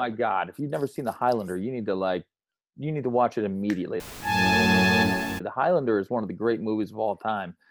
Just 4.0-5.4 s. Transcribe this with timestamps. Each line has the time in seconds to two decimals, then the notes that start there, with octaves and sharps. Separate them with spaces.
4.23 F#2 A2 G#5 A5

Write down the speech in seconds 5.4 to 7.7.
The Highlander is one of the great movies of all time.